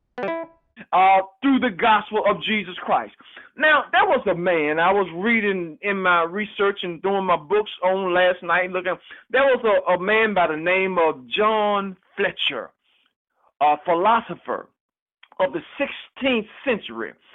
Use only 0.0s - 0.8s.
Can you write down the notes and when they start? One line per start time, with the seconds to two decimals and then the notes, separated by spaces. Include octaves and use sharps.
0.18 B3
0.23 G3
0.28 E4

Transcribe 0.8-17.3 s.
uh, through the gospel of Jesus Christ. Now, there was a man I was reading in my research and doing my books on last night. Looking, there was a, a man by the name of John Fletcher, a philosopher of the 16th century.